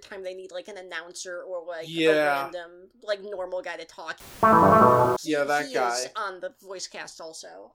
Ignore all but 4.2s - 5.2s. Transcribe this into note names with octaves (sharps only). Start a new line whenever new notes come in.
A3
E3
G2
A3
B2